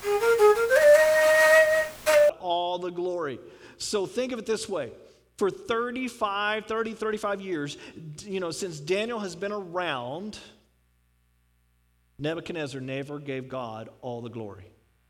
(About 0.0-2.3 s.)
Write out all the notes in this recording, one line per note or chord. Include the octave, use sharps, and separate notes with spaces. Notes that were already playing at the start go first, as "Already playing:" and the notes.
G#4
A#4
G#4
A#4
C5
D#5
D5
D#5
D#5
D5